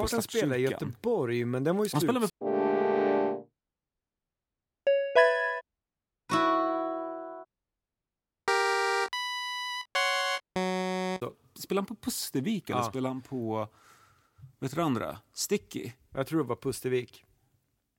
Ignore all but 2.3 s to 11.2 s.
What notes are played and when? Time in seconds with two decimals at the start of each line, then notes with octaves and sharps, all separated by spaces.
2.43 A#2 D3 G#3 A3 D4 G4
4.87 C#5
5.15 B4 E5 B5 G#6 A6
6.29 E4 F#4 B4
8.48 G4 A#4
9.13 B5
9.95 C#5 F#5 C6
10.56 F#3